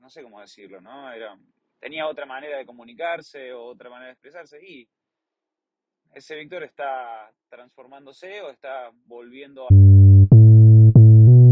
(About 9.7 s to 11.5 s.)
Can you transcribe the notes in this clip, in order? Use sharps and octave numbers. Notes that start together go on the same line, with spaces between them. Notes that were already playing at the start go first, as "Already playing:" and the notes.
Already playing: G2
A2
A2
B2